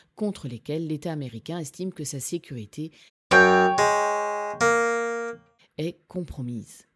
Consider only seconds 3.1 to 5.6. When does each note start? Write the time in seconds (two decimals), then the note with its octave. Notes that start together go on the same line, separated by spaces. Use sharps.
3.31 F#2 C#5 G5
3.78 G#3
4.61 A#3